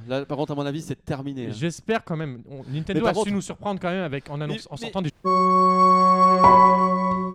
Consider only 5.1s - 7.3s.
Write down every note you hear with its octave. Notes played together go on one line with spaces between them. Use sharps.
F#3 C#6
B5